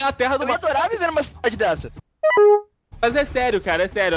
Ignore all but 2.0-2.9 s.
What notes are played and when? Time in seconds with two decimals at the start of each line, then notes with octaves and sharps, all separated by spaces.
2.23 D#5
2.30 B5
2.37 G#4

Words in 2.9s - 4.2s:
Mas é sério, cara, é sério.